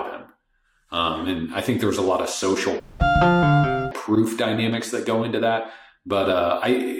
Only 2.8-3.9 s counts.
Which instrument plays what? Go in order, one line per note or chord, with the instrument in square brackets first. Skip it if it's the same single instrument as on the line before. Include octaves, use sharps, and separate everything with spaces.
[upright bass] D3 [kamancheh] F5
[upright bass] D#3
F3
D3
C3